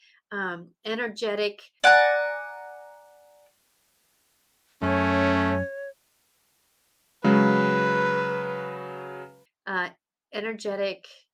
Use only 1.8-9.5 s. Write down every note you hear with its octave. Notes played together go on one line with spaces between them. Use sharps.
D5 F#5 G#5 A#5
F#2 A3 C#4 C#5
C#3 F#3 G#3 B4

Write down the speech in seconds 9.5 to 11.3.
uh, energetic,